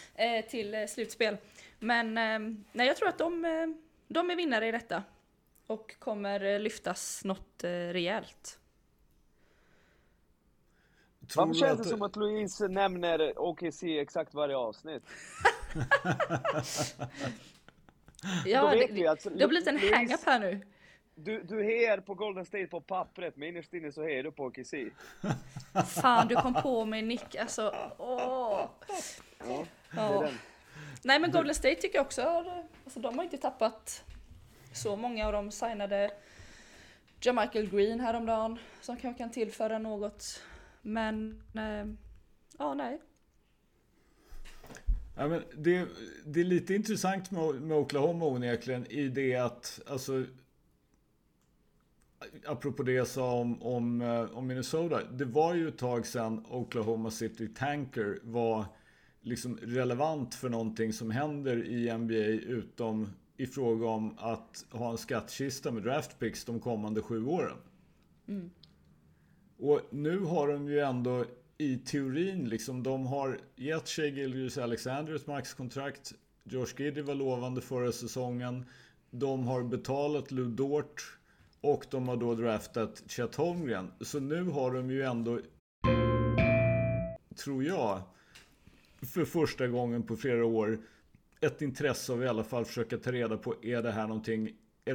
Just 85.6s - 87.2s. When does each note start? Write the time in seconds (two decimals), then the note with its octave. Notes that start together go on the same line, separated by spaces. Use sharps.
85.84 D2 A#2 C5 C6
86.38 A#1 F2 C#3 E5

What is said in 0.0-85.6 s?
Eh, till eh, slutspel. Men eh, nej, jag tror att de, eh, de är vinnare i detta. Och kommer eh, lyftas något eh, rejält. Varför känns det som att Louise nämner OKC exakt varje avsnitt? ja, det, det, alltså, det har blivit en hang-up här nu. Du, du hejar på Golden State på pappret, men innerst inne så hejar du på OKC. Fan, du kom på mig Nick, alltså åh. Ja, den. Nej men Golden State tycker jag också, alltså de har inte tappat så många av dem signade Jamichael Green häromdagen som kanske kan tillföra något Men, eh, ja nej. Ja, men det, det är lite intressant med, med Oklahoma onekligen i det att, alltså apropå det jag sa om, om, eh, om Minnesota. Det var ju ett tag sedan Oklahoma City Tanker var liksom relevant för någonting som händer i NBA utom i fråga om att ha en skattkista med draftpicks de kommande sju åren. Mm. Och nu har de ju ändå i teorin liksom, de har gett Shea Gilgis Alexander ett maxkontrakt. Josh Giddy var lovande förra säsongen. De har betalat Lou Dort och de har då draftat Chet Holmgren. Så nu har de ju ändå,